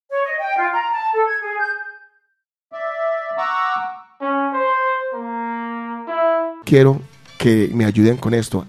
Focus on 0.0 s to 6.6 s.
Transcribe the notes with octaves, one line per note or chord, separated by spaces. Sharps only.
C#5
D#5
G5
F4
A#5
A5
A4
G#6
G#4
G6
D5 E5
F#5 A#5 C#6 D6 E6
C#4
C5
A#3
E4